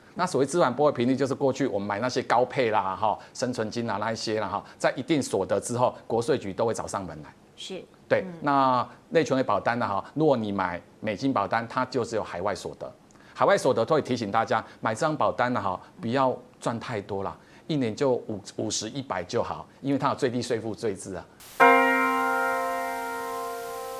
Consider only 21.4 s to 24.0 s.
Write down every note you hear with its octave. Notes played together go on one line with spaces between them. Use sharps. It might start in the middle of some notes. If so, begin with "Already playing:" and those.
C4 A#4 F5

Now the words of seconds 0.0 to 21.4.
那所谓资产拨回频率，就是过去我们买那些高配啦哈，生存金啊那一些啦哈，在一定所得之后，国税局都会找上门来。是。对，那内存的保单呢？哈，如果你买美金保单，它就是有海外所得，海外所得都会提醒大家买这张保单呢，哈，不要赚太多了，一年就五五十一百就好，因为它有最低税负税制啊，